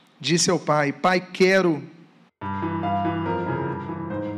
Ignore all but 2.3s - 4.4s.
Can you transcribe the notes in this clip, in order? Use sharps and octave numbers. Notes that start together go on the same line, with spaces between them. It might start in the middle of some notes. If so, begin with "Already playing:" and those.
G2
E3
G2 F5
E3
F2 A#4
C#3 E3
G2
E3
G#2 C5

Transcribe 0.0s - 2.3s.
disse ao pai: Pai, quero